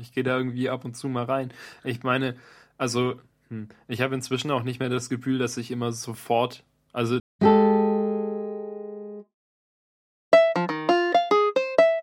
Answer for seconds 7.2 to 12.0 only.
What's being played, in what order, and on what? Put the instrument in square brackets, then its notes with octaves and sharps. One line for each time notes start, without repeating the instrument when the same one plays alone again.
[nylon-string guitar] G#3 G4 A4
[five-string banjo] E5
F3
D#3
F4
F5
G#4
C5
E5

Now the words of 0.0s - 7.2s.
Ich gehe da irgendwie ab und zu mal rein. Ich meine, also hm, ich habe inzwischen auch nicht mehr das Gefühl, dass ich immer sofort, also